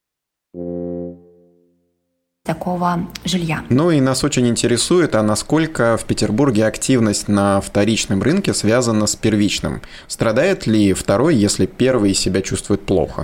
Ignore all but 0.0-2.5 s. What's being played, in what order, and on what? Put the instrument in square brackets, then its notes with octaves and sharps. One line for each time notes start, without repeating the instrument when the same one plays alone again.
[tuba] F2